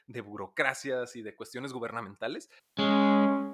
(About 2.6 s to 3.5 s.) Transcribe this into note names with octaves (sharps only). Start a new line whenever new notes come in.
G#3 C#4